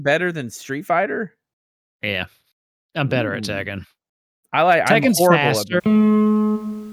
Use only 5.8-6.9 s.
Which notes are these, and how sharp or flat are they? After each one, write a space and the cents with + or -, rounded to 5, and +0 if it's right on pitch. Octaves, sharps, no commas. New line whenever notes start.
G#3 +45